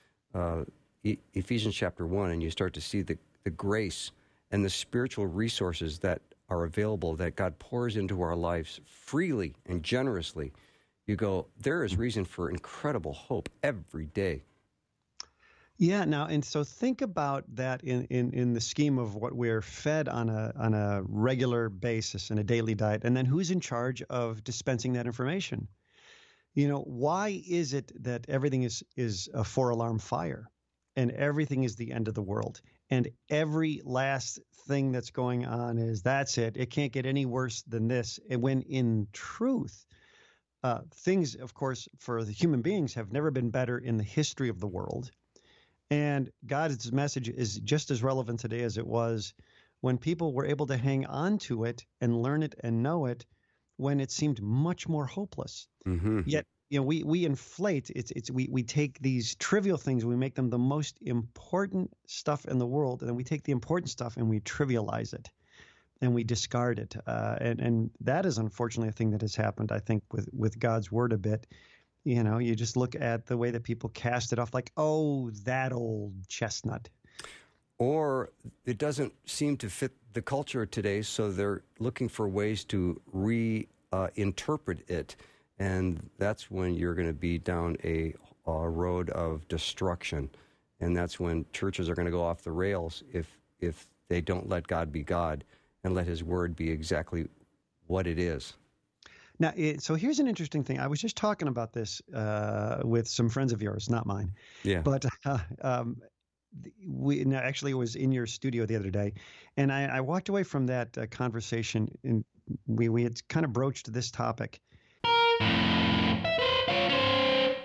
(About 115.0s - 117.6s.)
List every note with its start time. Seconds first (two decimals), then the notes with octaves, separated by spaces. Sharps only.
115.05 A#4
115.41 F2 A2
116.25 E5
116.39 B4 C5
116.68 F4 C#5
116.89 C#4 C5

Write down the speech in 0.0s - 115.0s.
uh, e- Ephesians chapter one, and you start to see the the grace and the spiritual resources that are available that God pours into our lives freely and generously, you go, there is reason for incredible hope every day. Yeah. Now, and so think about that in, in, in the scheme of what we're fed on a on a regular basis in a daily diet, and then who's in charge of dispensing that information? You know, why is it that everything is is a four alarm fire and everything is the end of the world and every last thing that's going on is that's it. It can't get any worse than this. And when in truth, uh, things, of course, for the human beings have never been better in the history of the world. And God's message is just as relevant today as it was when people were able to hang on to it and learn it and know it when it seemed much more hopeless. Mm-hmm. Yet, you know, we we inflate it's it's we we take these trivial things, we make them the most important stuff in the world, and then we take the important stuff and we trivialize it and we discard it. Uh, and and that is unfortunately a thing that has happened, I think, with with God's word a bit. You know, you just look at the way that people cast it off, like, oh, that old chestnut. Or it doesn't seem to fit the culture today, so they're looking for ways to reinterpret uh, it. And that's when you're going to be down a, a road of destruction. And that's when churches are going to go off the rails if, if they don't let God be God and let His Word be exactly what it is. Now, it, so here's an interesting thing. I was just talking about this uh, with some friends of yours, not mine. Yeah. But uh, um, we no, actually it was in your studio the other day, and I, I walked away from that uh, conversation, and we we had kind of broached this topic,